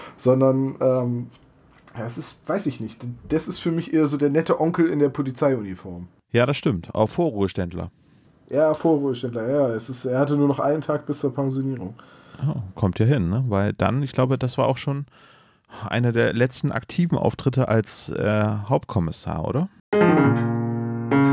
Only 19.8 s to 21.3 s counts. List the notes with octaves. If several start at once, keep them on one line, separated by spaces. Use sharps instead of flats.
G#3
F3
D#3
C#3
A#2
C#3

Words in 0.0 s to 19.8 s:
sondern ähm, ja, es ist, weiß ich nicht, das ist für mich eher so der nette Onkel in der Polizeiuniform. Ja, das stimmt. Auch Vorruheständler. Ja, Vorruheständler, ja. Es ist, er hatte nur noch einen Tag bis zur Pensionierung. Oh, kommt ja hin, ne? Weil dann, ich glaube, das war auch schon einer der letzten aktiven Auftritte als äh, Hauptkommissar, oder?